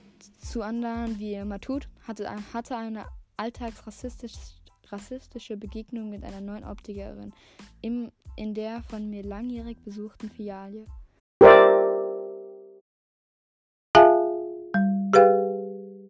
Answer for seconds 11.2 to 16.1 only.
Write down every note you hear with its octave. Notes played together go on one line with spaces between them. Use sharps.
G4 A#4 C5 D5 E5
F4 G#4 E5 F5 G#5 A5
G3
G4 G#4 B4 F5 G5